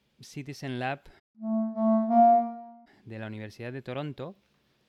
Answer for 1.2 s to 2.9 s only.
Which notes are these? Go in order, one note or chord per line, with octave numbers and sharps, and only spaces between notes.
A3
A3
A#3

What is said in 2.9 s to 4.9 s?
de la Universidad de Toronto,